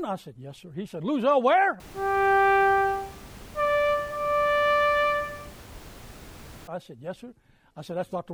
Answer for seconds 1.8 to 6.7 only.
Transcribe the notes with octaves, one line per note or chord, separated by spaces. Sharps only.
G4
D5
D5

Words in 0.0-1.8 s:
I said, yes, sir. He said, Luzelle Ware?